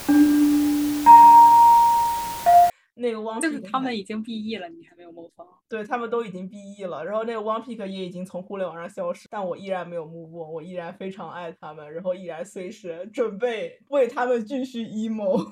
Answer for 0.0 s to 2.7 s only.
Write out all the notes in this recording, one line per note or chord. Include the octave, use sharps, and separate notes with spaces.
D4
A#5
F5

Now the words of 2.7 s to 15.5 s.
那个 one pick 就是他们已经 BE 了，你还没有木方。对他们都已经 BE 了，然后那个 one pick 也已经从互联网上消失，但我依然没有木木，我依然非常爱他们，然后依然随时准备为他们继续 emo。